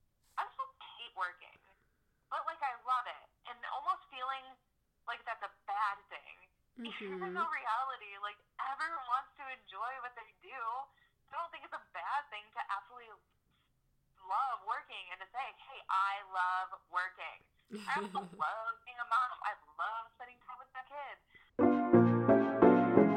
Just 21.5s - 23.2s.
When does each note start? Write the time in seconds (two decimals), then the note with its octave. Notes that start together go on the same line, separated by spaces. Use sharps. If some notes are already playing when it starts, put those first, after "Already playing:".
21.59 B3 D4 F4
21.93 A#2 F3 A#3
22.28 A3 C#4 E4 G4
22.62 F#3 B3 D4 F4 A4
22.96 E3 G#3 C#4 F4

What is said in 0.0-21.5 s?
supposed to hate working, but like I love it. And almost feeling like that's a bad thing. Even Mhm. though reality, like everyone wants to enjoy what they do. I don't think it's a bad thing to absolutely love working and to say, hey, I love working. I also love being a mom. I love spending time with my kids.